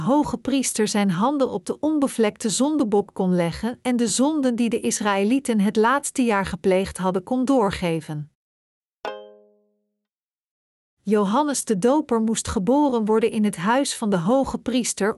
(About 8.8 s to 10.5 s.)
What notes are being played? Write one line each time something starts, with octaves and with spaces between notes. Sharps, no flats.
G#3 C5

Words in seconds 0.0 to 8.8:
hoge priester zijn handen op de onbevlekte zondebok kon leggen en de zonden die de Israëlieten het laatste jaar gepleegd hadden kon doorgeven.